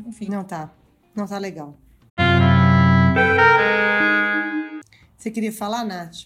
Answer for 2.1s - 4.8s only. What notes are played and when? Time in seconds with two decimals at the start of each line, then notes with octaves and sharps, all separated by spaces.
2.19 F#2 C3 F4
2.41 E4
3.16 A4 B4 G5
3.38 A#4
3.58 G#3
4.00 D#4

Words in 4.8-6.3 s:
Você queria falar, Nath?